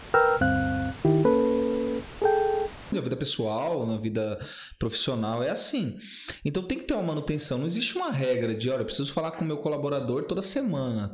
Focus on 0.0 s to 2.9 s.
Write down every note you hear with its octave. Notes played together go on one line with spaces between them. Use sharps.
A#4 B4 G5 A#5 E6 F6
D2 G2 C4 F5 F#6
D#3 E4 G4
A#3 C#4 A4 B4
G#4 A4 G5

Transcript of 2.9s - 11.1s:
na vida pessoal, na vida profissional é assim. Então tem que ter uma manutenção. Não existe uma regra de, olha, eu preciso falar com o meu colaborador toda semana,